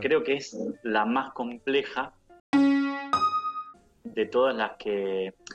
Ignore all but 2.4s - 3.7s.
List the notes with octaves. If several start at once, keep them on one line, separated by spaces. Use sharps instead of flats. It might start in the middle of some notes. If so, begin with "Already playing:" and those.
C#4
D#6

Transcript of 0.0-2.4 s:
que creo que es la más compleja